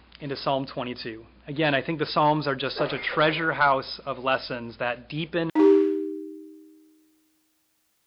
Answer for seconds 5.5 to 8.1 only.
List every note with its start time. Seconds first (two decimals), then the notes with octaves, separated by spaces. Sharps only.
5.55 D#4 G4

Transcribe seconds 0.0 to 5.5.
into Psalm 22. Again, I think the Psalms are just such a treasure house of lessons that deepen